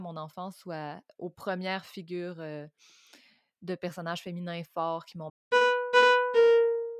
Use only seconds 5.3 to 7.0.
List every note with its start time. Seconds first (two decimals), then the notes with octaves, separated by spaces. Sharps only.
5.52 B4
5.94 B4
6.34 A#4